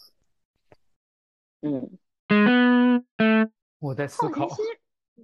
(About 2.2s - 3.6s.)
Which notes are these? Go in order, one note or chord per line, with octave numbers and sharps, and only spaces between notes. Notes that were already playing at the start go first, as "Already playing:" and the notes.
G#3
B3
A3